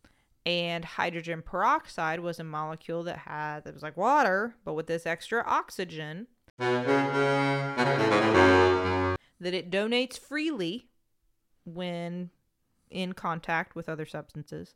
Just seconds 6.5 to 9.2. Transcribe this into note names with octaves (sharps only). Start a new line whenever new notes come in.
B2
C#3
C#3
B2
C#3
A2
G#2
A2
F#2
F#2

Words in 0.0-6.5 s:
And hydrogen peroxide was a molecule that had that was like water, but with this extra oxygen